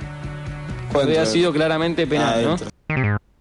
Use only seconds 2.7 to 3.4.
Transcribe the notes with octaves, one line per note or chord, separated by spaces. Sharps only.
D#3
C3
G#2